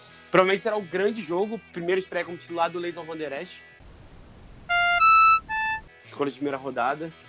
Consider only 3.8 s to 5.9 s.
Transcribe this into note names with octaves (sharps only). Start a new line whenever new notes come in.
F5
E6
A5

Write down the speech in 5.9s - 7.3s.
escolha de primeira rodada.